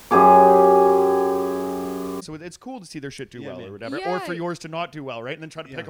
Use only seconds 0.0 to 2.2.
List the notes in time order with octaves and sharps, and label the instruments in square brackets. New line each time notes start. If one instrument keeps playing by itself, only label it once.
[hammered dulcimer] F#2 G4 G#4 D6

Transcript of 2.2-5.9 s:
So it's cool to see their shit do Yeah, well man. or whatever, or for yours to not do well, right? And then try to pick Yeah.